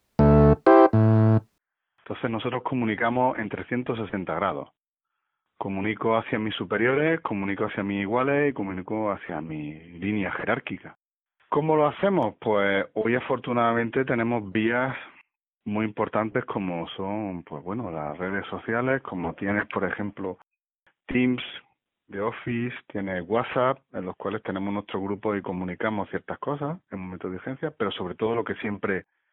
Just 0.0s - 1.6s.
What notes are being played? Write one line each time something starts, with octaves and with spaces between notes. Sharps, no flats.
D2 A3
E4 G4 C5
A2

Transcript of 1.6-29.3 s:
Entonces nosotros comunicamos en 360 grados. Comunico hacia mis superiores, comunico hacia mis iguales y comunico hacia mi línea jerárquica. ¿Cómo lo hacemos? Pues hoy afortunadamente tenemos vías muy importantes como son, pues bueno, las redes sociales, como tienes, por ejemplo, Teams de Office, tienes WhatsApp, en los cuales tenemos nuestro grupo y comunicamos ciertas cosas en momentos de urgencia, pero sobre todo lo que siempre